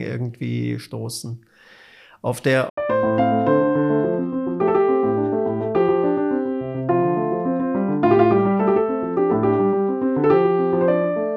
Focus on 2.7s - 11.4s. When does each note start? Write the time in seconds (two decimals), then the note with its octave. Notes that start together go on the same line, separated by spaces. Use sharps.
2.77 D5
2.89 A2 C5
3.03 A2
3.17 C4 F5
3.32 A3
3.46 D3 C5
3.61 D3
3.75 D3
3.90 A3
4.04 F3
4.18 C4
4.32 C4
4.46 F3
4.60 A3 G4
4.68 A4
4.75 A3 G4
4.88 C4
5.03 A2
5.17 D4
5.32 A3
5.46 A2
5.60 A3
5.75 F3 G4
5.88 F3
6.04 D4
6.17 D4
6.31 C4
6.45 C4
6.61 C3
6.74 C3
6.89 F3 F4
7.02 D3
7.16 A3
7.31 F3
7.45 C4
7.60 C4
7.75 G3
7.88 D3
8.03 A2 F4
8.11 G4
8.17 A2 F4
8.31 G3 G4
8.45 G3
8.59 A3 A4
8.67 G4
8.74 A3 A4
8.89 C4
9.02 F3
9.16 D4 G4
9.30 A2 A4
9.43 D4 G4
9.59 G3
9.73 G3
9.88 C4
10.01 C4
10.16 D3
10.24 A4
10.30 F3 G4
10.45 F3
10.58 C4
10.73 F3
10.81 C5
10.88 D4 D5
11.01 D4
11.16 A3